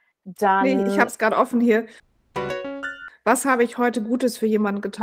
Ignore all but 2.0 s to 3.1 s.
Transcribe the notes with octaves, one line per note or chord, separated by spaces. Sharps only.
C#2 G3 F#4 B4 F#5 B5
C#5
C#4
F6 F#6 A6